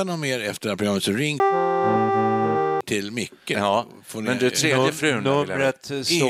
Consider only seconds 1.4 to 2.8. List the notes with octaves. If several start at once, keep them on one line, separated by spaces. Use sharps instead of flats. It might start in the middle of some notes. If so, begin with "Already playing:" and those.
Already playing: G4
F3
A2
A2
D#3